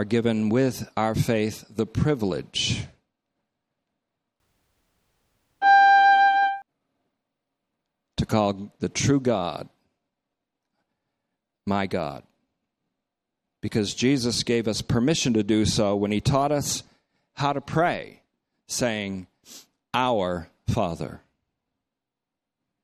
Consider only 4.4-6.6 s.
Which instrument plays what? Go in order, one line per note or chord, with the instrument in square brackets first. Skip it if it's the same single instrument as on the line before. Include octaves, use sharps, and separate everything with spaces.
[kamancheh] G5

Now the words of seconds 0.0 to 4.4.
given with our faith the privilege